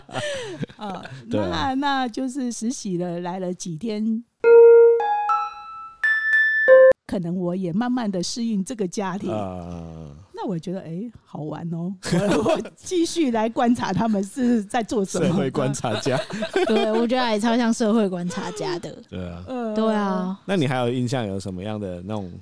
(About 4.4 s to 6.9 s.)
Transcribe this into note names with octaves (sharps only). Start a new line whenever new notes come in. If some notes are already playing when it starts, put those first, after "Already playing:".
A#4
G#5
E6
A6
A6
C5